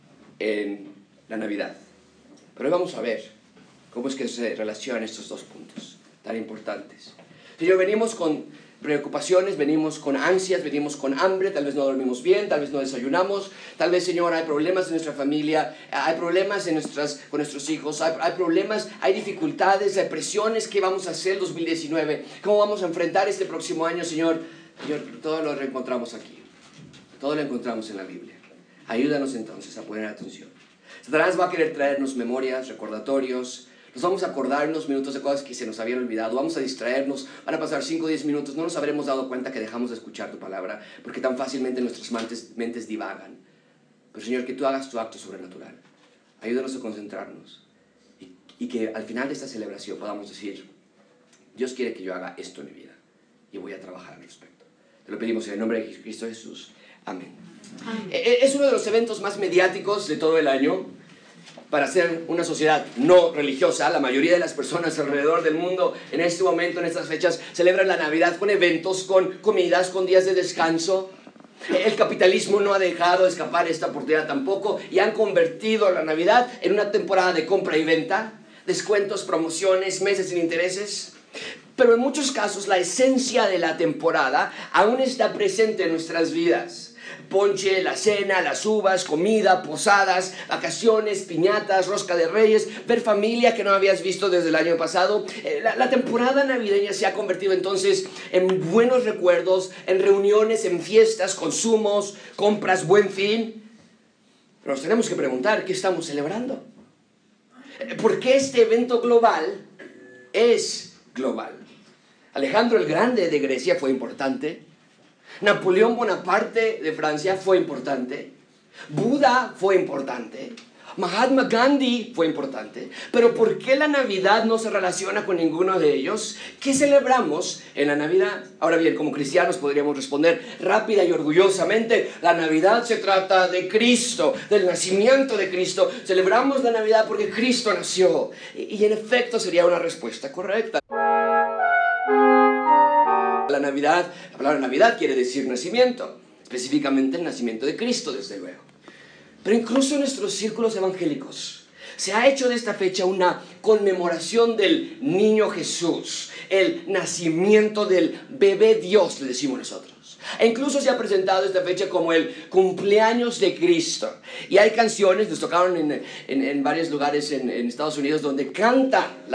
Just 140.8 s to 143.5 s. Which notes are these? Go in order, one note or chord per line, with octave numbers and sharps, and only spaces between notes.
A#3 G#4 A#4 C#5 E5 G#5
F5 F#5
C4 G#4
D4 A#5
A#3 F#4 G4 G5 A5 D#6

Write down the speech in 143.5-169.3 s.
La Navidad, la palabra Navidad quiere decir nacimiento específicamente el nacimiento de Cristo, desde luego. Pero incluso en nuestros círculos evangélicos se ha hecho de esta fecha una conmemoración del niño Jesús, el nacimiento del bebé Dios, le decimos nosotros. E incluso se ha presentado esta fecha como el cumpleaños de Cristo. Y hay canciones, nos tocaron en, en, varios lugares en, Estados Unidos, donde canta